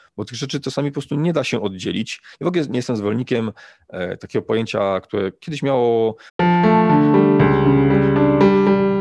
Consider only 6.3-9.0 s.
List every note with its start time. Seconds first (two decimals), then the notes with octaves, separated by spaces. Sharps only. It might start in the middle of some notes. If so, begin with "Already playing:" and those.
6.39 F3
6.63 A3
6.89 D3
7.14 G3
7.40 C#2
7.65 C#3
7.90 G3
8.16 D4
8.41 G3
8.67 G3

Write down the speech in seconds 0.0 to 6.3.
bo tych rzeczy czasami po prostu nie da się oddzielić. Ja w ogóle nie jestem zwolennikiem e, takiego pojęcia, które kiedyś miało